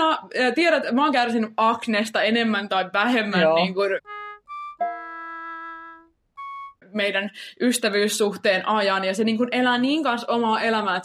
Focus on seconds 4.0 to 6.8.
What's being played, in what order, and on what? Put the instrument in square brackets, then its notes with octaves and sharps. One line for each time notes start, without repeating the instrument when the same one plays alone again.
[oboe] G#4
D6
[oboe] E4 [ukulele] A#4 F5
[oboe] C#6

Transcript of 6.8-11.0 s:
meidän ystävyyssuhteen ajan, ja se niin kuin elää niin kanssa omaa elämää, että